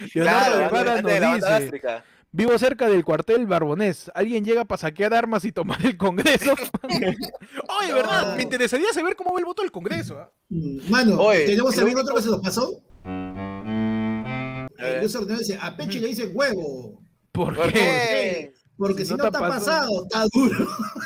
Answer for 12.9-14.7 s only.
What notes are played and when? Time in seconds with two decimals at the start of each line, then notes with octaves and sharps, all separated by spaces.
13.05 F#2
13.35 G2
13.65 A2
14.25 C3